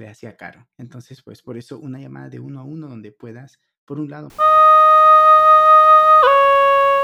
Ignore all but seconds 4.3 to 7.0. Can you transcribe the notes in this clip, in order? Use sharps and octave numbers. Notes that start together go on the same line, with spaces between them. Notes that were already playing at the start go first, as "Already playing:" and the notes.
D#5
B4
C#5